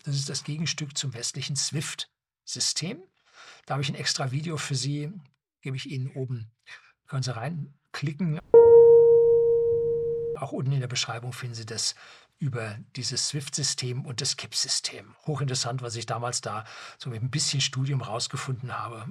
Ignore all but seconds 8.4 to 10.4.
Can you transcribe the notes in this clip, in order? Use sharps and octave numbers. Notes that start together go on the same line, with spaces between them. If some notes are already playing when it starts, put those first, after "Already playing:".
A#4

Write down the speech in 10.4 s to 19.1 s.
Auch unten in der Beschreibung finden Sie das über dieses SWIFT-System und das KIP-System. Hochinteressant, was ich damals da so mit ein bisschen Studium rausgefunden habe.